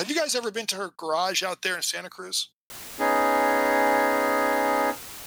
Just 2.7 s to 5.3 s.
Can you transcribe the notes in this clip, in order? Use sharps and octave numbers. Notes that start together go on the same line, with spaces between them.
B3 C#4 D#4 G#4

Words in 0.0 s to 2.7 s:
Have you guys ever been to her garage out there in Santa Cruz?